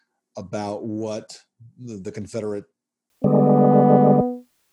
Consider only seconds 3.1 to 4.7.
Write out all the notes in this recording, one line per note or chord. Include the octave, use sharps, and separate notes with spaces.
D3 G3 G#3 B3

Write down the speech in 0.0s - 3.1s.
about what the, the Confederate